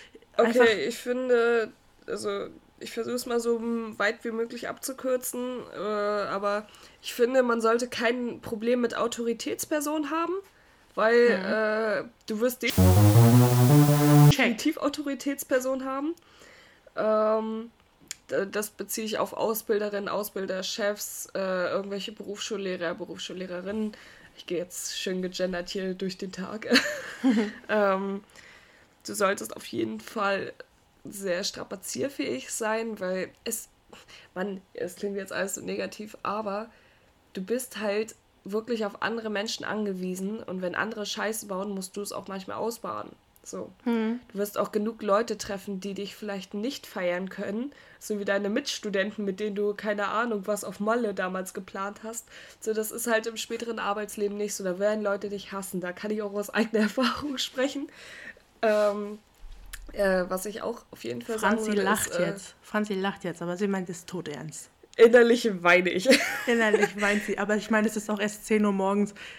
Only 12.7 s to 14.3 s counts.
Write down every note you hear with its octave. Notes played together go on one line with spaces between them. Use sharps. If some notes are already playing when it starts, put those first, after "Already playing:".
F#2
G#2
A#2
B2
B2
D3
D3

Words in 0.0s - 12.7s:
Okay, ich finde, also ich versuche es mal so weit wie möglich abzukürzen, äh, aber ich finde, man sollte kein Problem mit Autoritätspersonen haben, weil äh, du wirst Check.